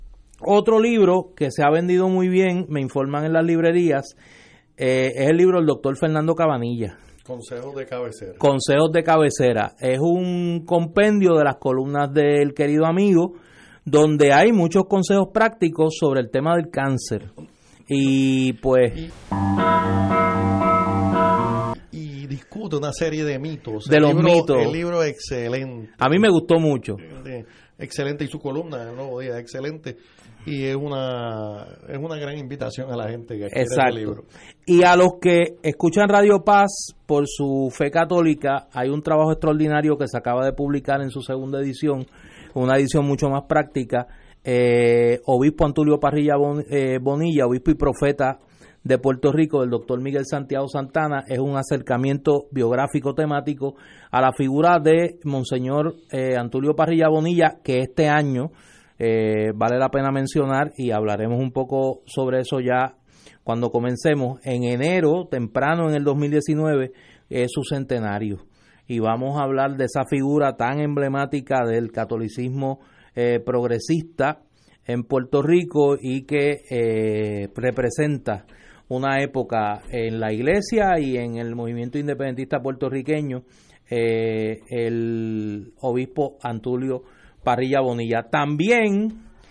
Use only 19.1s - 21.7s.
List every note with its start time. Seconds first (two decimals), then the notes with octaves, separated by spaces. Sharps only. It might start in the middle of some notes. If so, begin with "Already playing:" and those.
19.31 G2
19.57 F#3 A#3 E4
19.84 G2
20.10 F#3 A#3 E4
20.34 G2
20.61 F#3 A#3 E4
20.86 G2
21.12 F#3 A#3 E4
21.38 A#2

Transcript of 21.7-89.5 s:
Y, discute una serie de mitos. De los mitos. El libro excelente. A mí me gustó mucho. Excelente. Y su columna, el nuevo día, excelente y es una es una gran invitación a la gente que quiera el libro. Y a los que escuchan Radio Paz por su fe católica, hay un trabajo extraordinario que se acaba de publicar en su segunda edición, una edición mucho más práctica. Eh, obispo Antulio Parrilla eh, Bonilla, obispo y profeta de Puerto Rico, del doctor Miguel Santiago Santana, es un acercamiento biográfico temático a la figura de Monseñor eh, Antulio Parrilla Bonilla, que este año eh, vale la pena mencionar y hablaremos un poco sobre eso ya cuando comencemos. En enero, temprano en el 2019, es su centenario y vamos a hablar de esa figura tan emblemática del catolicismo eh, progresista en Puerto Rico y que eh, representa una época en la iglesia y en el movimiento independentista puertorriqueño, el obispo Antulio Parrilla Bonilla. También